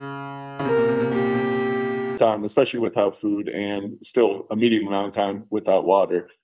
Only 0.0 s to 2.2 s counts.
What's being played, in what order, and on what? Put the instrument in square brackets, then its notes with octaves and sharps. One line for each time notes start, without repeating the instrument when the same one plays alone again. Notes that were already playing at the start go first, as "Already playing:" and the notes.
Already playing: [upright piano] C#3
C#3
[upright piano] C3 [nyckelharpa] A#4
[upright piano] A#2
C3
C3
[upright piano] A#2 [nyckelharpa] G4
[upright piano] C3